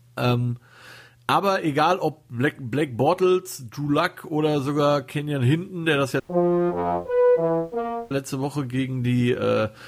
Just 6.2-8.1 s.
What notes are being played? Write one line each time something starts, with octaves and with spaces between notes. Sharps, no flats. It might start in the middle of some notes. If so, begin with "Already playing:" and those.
F3
F2
B4
E3
A#3